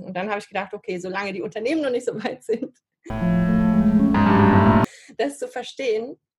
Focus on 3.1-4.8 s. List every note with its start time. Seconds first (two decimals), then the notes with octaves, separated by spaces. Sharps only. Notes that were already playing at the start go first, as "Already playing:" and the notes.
Already playing: A2
3.22 F3
3.48 A3
3.73 G#3
4.00 C#4
4.14 G#2
4.26 G2 F#3
4.39 G#2
4.53 A2 A3
4.66 A#2